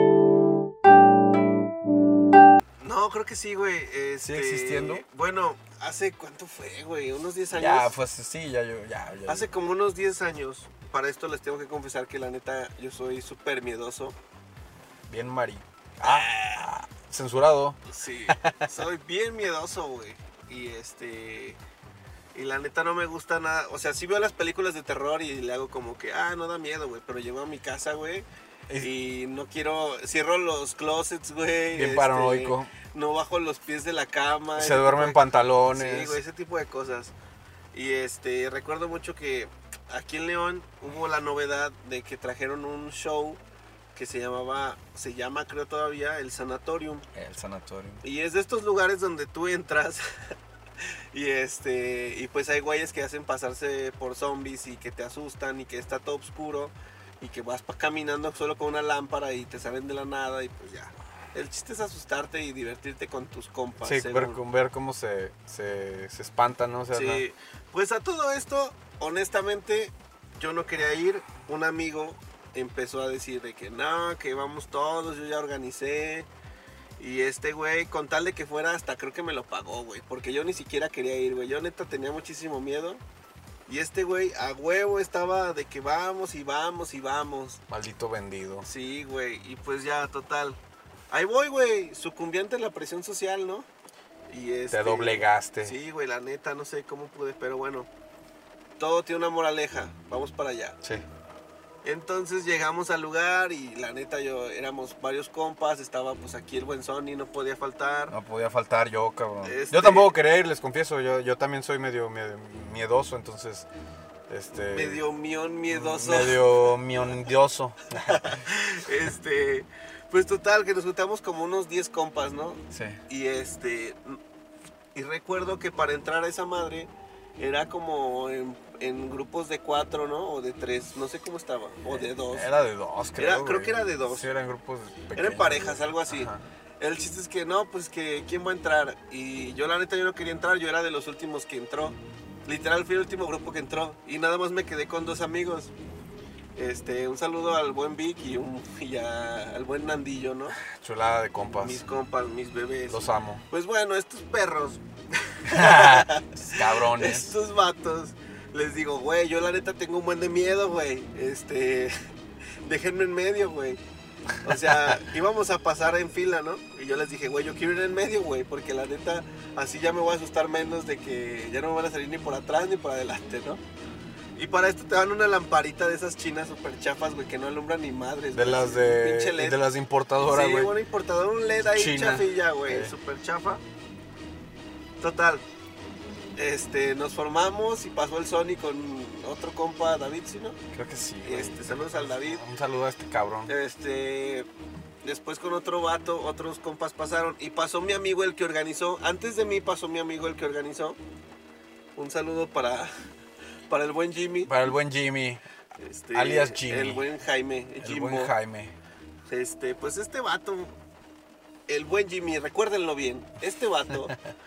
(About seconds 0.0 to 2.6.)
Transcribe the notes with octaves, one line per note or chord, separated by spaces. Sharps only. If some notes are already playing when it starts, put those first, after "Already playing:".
Already playing: D3 G3 E4 G4 A4
A2 G3 D4 G4
E4
A2 G3 D4
G4